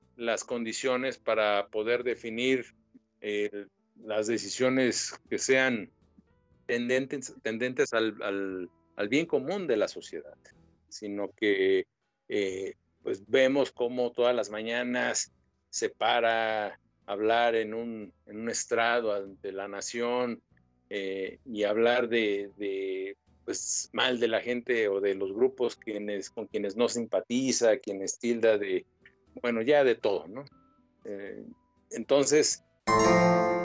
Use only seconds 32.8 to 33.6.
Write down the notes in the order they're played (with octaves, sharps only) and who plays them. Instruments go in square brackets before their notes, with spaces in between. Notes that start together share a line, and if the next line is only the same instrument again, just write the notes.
[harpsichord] A2 C6
A#5
F3